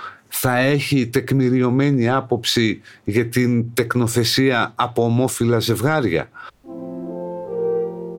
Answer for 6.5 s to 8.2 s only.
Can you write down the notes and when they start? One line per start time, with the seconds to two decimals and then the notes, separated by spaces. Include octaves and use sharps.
6.65 A2 F3 C4 E4
7.05 A4 C5
7.46 A2 F3 G4 A#4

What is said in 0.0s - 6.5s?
Θα έχει τεκμηριωμένη άποψη για την τεκνοθεσία από ομόφυλα ζευγάρια.